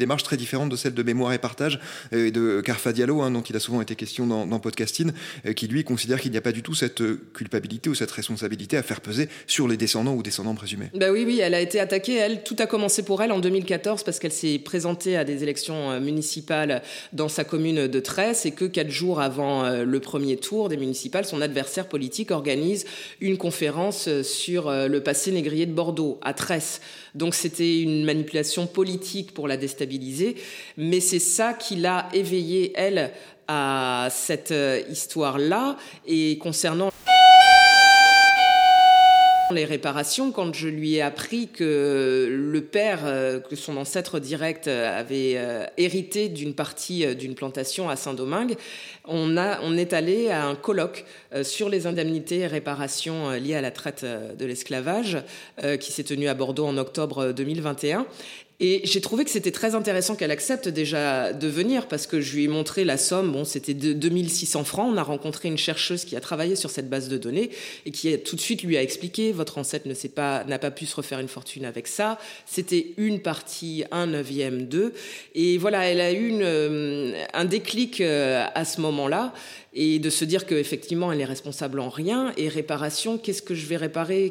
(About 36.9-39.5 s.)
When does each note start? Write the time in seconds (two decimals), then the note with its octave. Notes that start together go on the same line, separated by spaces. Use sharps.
37.08 F#5
37.40 G5
38.38 F#5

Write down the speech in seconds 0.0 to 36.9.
démarche très différente de celle de mémoire et partage et de Carfa Diallo, hein, dont il a souvent été question dans, dans Podcasting, qui lui considère qu'il n'y a pas du tout cette culpabilité ou cette responsabilité à faire peser sur les descendants ou descendants présumés. Bah oui, oui, elle a été attaquée. Elle, tout a commencé pour elle en 2014 parce qu'elle s'est présentée à des élections euh, municipales dans sa commune de Tresse et que quatre jours avant euh, le premier tour des municipales, son adversaire politique organise une conférence euh, sur le passé négrier de Bordeaux à Tresse. Donc c'était une manipulation politique pour la déstabiliser, mais c'est ça qui l'a éveillée, elle, à cette euh, histoire-là. Et concernant